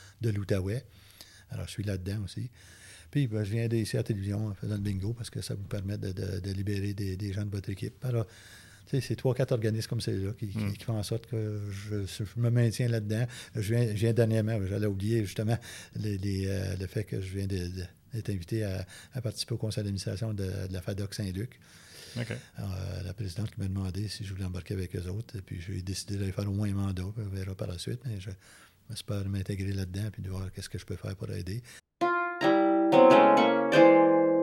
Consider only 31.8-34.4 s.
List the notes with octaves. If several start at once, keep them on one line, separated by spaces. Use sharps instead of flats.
F4
G3 E4 A#5
F#3 B3 C4
C#3 G#3 A3 C#4
A#3 C#4 B5 C#6
E3 G#3 C5 D5